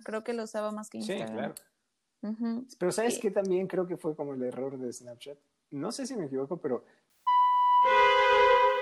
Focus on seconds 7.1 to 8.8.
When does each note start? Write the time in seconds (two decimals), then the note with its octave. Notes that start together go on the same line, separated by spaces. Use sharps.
7.27 B5
7.84 G#4 B4 C5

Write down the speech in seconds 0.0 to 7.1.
Creo que lo usaba más que Instagram. Sí, claro. Pero ¿sabes qué también creo que fue como el error de Snapchat? No sé si me equivoco, pero